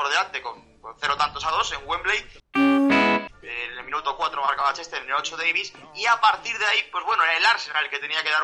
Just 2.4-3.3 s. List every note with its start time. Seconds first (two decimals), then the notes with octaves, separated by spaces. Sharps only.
2.55 C#4 G4
2.90 G#3 B3 E4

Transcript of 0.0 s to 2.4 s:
por delante con cero tantos a dos en Wembley.